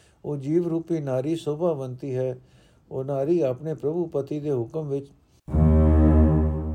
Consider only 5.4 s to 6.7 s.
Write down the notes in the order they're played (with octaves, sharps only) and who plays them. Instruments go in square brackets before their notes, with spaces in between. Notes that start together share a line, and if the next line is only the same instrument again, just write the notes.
[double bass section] D#2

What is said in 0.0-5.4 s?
ਉਹ ਜੀਵ ਰੂਪੀ ਨਾਰੀ ਸ਼ੋਭਾਵੰਤੀ ਹੈ। ਉਹ ਨਾਰੀ ਆਪਣੇ ਪ੍ਰਭੂ ਪਤੀ ਦੇ ਹੁਕਮ ਵਿੱਚ